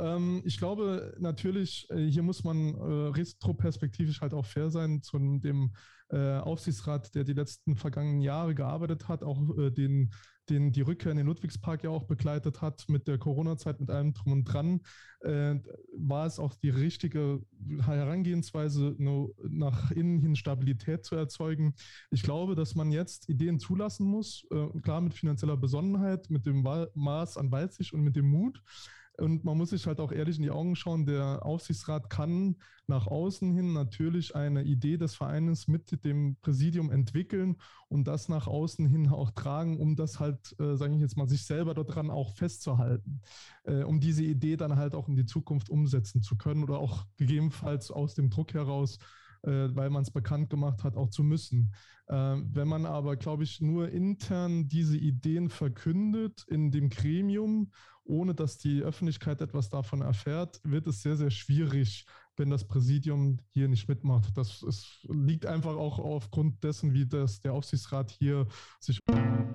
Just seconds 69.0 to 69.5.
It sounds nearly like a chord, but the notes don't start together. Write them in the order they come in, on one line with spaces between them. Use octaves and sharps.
A#3 A2 C3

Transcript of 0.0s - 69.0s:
Ähm, ich glaube natürlich, äh, hier muss man äh, retroperspektivisch halt auch fair sein zu dem äh, Aufsichtsrat, der die letzten vergangenen Jahre gearbeitet hat, auch äh, den, den die Rückkehr in den Ludwigspark ja auch begleitet hat mit der Corona-Zeit, mit allem drum und dran, äh, war es auch die richtige Herangehensweise, nach innen hin Stabilität zu erzeugen. Ich glaube, dass man jetzt Ideen zulassen muss, klar mit finanzieller Besonnenheit, mit dem Maß an Weitsicht und mit dem Mut. Und man muss sich halt auch ehrlich in die Augen schauen, der Aufsichtsrat kann nach außen hin natürlich eine Idee des Vereines mit dem Präsidium entwickeln und das nach außen hin auch tragen, um das halt, äh, sage ich jetzt mal, sich selber daran auch festzuhalten, äh, um diese Idee dann halt auch in die Zukunft umsetzen zu können oder auch gegebenenfalls aus dem Druck heraus äh, weil man es bekannt gemacht hat, auch zu müssen. Ähm, wenn man aber, glaube ich, nur intern diese Ideen verkündet in dem Gremium, ohne dass die Öffentlichkeit etwas davon erfährt, wird es sehr, sehr schwierig, wenn das Präsidium hier nicht mitmacht. Das ist, liegt einfach auch aufgrund dessen, wie das, der Aufsichtsrat hier sich